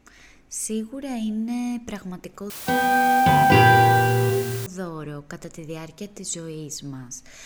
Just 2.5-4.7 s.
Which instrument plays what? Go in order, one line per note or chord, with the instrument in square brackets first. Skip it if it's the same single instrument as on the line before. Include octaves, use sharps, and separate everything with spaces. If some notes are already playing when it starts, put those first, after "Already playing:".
[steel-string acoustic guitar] B3 [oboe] G5
[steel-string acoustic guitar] D2 B3
A#2 G4 B4